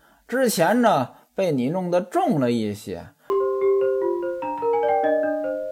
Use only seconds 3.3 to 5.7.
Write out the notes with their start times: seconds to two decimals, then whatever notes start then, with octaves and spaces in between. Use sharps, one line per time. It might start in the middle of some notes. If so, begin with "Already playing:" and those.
Already playing: G4 C6
3.40 C5
3.61 G4
3.81 C5
4.02 F4
4.22 C5
4.42 D4 A#5
4.58 A#4 A#5
4.73 G#5
4.83 D5
4.89 G5
5.03 D4 D#5
5.23 D4
5.44 C5